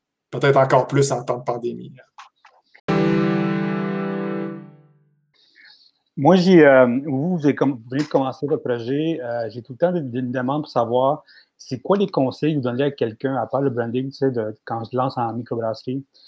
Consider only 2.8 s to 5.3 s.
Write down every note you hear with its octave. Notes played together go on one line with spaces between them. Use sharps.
D3 E3 G3 G4